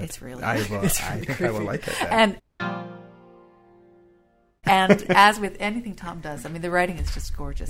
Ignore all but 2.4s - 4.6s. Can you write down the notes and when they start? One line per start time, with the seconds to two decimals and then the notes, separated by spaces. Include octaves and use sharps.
2.60 A#2 F3 G3 F4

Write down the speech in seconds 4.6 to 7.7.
And, and as with anything Tom does, I mean, the writing is just gorgeous.